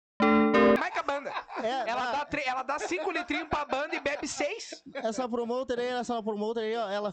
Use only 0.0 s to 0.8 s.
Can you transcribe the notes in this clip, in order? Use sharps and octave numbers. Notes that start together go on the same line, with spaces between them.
A3 D4 A4
A3 C4 G4 A#4 D5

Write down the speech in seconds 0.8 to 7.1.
mais que a banda. É, Ela ah, dá, tre- ela dá cinco litrinhos pra banda e bebe seis. Essa promoter aí, essa promoter aí, ó, ela